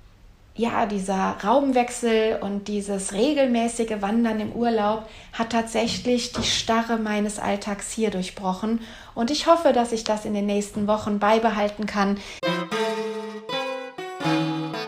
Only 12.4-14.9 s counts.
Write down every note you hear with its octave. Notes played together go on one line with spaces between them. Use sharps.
F3 E4 C5
G#3 A3
C4 B4
F#4
D#3 B3 C#4
A3 B3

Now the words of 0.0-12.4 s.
ja, dieser Raumwechsel und dieses regelmäßige Wandern im Urlaub hat tatsächlich die Starre meines Alltags hier durchbrochen. Und ich hoffe, dass ich das in den nächsten Wochen beibehalten kann,